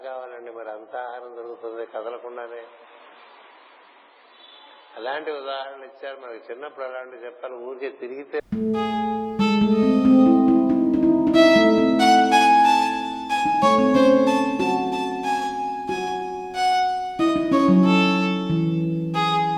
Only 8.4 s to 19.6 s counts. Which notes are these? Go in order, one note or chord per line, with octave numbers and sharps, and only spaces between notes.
A3
G#4
G#3 A4
A3
D#5
C4
C4
E4
E4
D#4
D#4
E4
D#4
E4 E5
A3
C4
F#5
G#5
A5
G#5
D#4
A3 C#5
C4
C#4 C5
A5
F#4 A5
A5
G#5
F#4 G#5
F#5
E4 D#5
D#4
C#4 C#5
F#3
A4
E3
G#4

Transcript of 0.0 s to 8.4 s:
కావాలండి మరి అంత ఆహారం దొరుకుతుంది కదలకుండానే అలాంటి ఉదాహరణలు ఇచ్చారు మనకి చిన్నప్పుడు అలాంటివి చెప్పాలి ఊరికే తిరిగితే